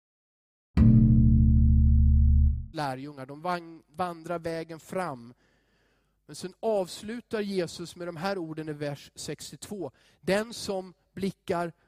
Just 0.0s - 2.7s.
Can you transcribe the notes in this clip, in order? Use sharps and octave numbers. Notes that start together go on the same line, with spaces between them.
D1 B2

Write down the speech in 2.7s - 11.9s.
lärjungar. De vandrar vägen fram. Men sen avslutar Jesus med de här orden i vers 62. Den som blickar